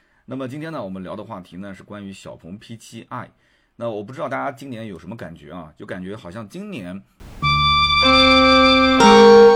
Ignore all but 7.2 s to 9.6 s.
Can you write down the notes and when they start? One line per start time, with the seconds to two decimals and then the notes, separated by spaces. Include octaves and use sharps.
7.42 D2 D6
8.01 C4 C5
9.00 G#3 A#4 G5 C#6 F6